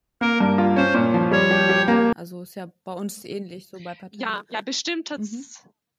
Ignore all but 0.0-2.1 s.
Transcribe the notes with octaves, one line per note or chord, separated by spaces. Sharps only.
A#3 A#4
G2
F4
C#4 C5
A#2
F3
G3 C#5
G4
G4
A#3